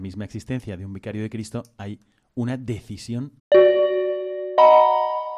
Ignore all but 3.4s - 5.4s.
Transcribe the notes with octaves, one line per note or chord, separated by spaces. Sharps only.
F#4 D5
D#5 F#5 A#5 B5